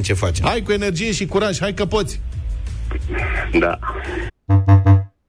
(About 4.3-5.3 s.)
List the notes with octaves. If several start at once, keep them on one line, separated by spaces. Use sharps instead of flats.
G2
G2
G2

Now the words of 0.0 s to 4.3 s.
ce facem. Hai cu energie și curaj, hai că poți. Da.